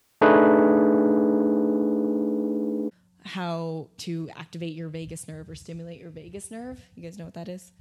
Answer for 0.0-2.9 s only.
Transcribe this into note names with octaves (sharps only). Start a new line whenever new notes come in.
A3 D4 D#4 G#4 B4